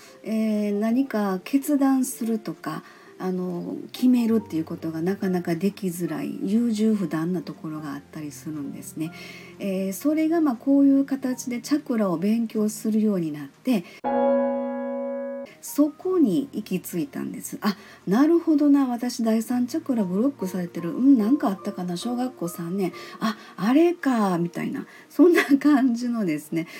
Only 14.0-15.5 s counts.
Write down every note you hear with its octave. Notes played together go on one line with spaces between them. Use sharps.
B3 B4 C#5 F5 G#5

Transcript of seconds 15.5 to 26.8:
そこに行き着いたんです。あなるほどな。私第三チャクラブロックされてる。うん何かあったかな。小学校3年。ああれか。みたいな。そんな感じのですね。